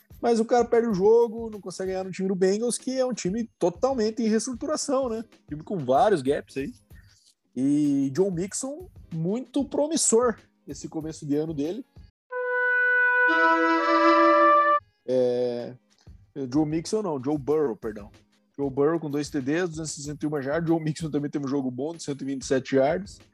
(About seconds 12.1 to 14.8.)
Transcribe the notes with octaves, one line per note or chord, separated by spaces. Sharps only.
B4
E4
D5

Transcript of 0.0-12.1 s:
Mas o cara perde o jogo, não consegue ganhar no time do Bengals, que é um time totalmente em reestruturação, né? Time com vários gaps aí. E John Mixon, muito promissor esse começo de ano dele.